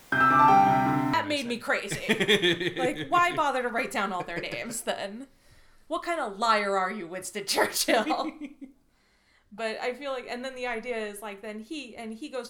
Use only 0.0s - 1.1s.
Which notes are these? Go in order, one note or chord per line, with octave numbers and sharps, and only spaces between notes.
C3 G6
E6
D2 D6
A5
G3 G5
C3
D3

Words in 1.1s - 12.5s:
that made me crazy. like, why bother to write down all their names then? What kind of liar are you, Winston Churchill? but I feel like, and then the idea is like, then he and he goes